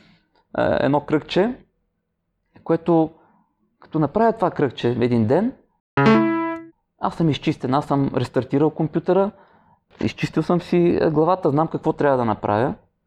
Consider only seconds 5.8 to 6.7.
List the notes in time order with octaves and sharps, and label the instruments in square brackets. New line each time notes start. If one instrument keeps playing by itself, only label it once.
[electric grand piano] C#3
A3
E4